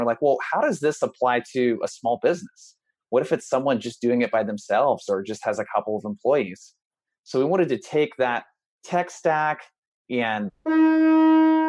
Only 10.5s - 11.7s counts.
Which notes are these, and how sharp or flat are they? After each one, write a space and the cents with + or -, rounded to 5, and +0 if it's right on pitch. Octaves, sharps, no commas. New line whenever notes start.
D#4 +35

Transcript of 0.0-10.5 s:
like, well, how does this apply to a small business? What if it's someone just doing it by themselves or just has a couple of employees? So we wanted to take that tech stack and